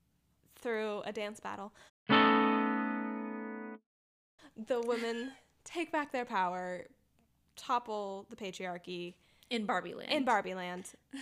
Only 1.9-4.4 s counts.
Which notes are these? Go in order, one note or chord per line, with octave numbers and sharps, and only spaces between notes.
A3 B3 C#4 D#4 A4 D#5